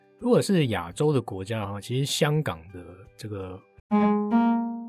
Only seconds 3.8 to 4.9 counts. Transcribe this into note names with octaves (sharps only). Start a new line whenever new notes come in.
G#3
A#3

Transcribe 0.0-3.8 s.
如果是亚洲的国家的话，其实香港的这个